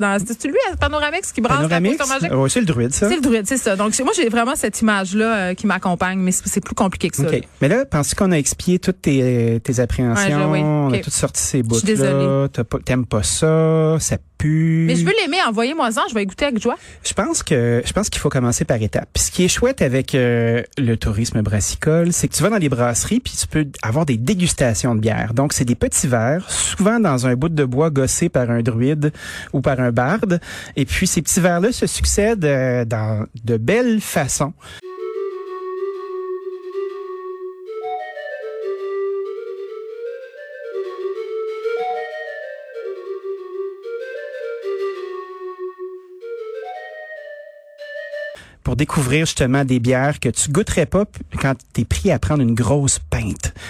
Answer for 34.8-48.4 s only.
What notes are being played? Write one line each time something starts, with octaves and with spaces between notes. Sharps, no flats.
F#4
A4
G4
F#4
F#4
G4
F#4
G4
F#4
F#4
G4
F#4
A4
F#5
D#5
D5
C5
A4
G4
G4
A4
A#4
G4
G4
A4
A#4
C5
C5
D5
C5
A#4
G4
F#4
G4
A4
A4
A#4
F#5
D#5
D#5
D5
C5
A#4
G4
F#4
G4
G4
F#4
G4
A#4
C5
D5
C5
A#4
G4
G4
F#4
A#4
A4
C5
F#5
D#5
D5
D5
D#5
D5